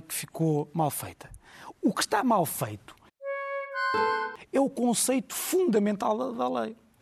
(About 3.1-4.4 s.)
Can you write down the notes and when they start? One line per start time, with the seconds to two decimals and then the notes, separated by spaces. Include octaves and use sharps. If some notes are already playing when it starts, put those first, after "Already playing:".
3.21 C#5
3.73 C6 F#6 G6
3.94 B3 A4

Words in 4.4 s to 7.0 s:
é o conceito fundamental da, lei,